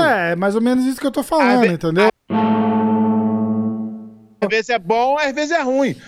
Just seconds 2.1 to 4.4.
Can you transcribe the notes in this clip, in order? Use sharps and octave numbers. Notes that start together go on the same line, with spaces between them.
A2 G#3 A3 F5 A5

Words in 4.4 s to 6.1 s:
Às vezes é bom, às vezes é ruim.